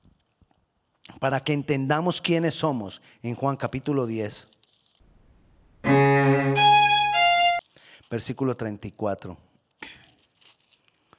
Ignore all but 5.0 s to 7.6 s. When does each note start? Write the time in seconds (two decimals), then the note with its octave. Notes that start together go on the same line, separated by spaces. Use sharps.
5.85 C#3
6.56 G#5
7.14 F5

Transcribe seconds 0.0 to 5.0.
para que entendamos quiénes somos en Juan capítulo 10,